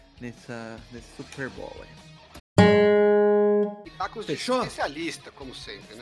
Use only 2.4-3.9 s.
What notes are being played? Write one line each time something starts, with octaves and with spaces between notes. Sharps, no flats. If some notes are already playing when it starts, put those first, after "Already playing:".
G#3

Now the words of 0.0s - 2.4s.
nessa, nesse Super Bowl aí.